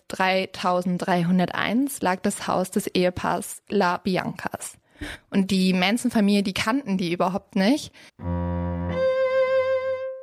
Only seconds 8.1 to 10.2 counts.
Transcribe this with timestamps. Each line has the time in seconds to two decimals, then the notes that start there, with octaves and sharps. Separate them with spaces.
8.21 F2
8.93 C5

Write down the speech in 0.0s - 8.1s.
3301 lag das Haus des Ehepaars La Biancas. Und die Manson-Familie, die kannten die überhaupt nicht.